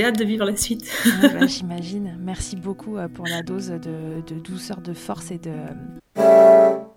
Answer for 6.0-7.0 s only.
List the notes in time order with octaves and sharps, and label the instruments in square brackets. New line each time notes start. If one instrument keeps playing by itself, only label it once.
[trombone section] C#3 G3 A3 [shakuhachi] E5